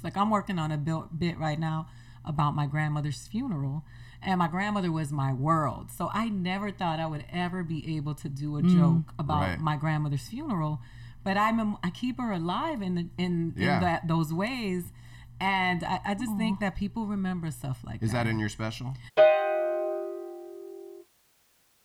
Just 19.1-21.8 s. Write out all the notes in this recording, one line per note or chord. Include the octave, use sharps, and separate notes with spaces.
F4 G4 D#5 F#5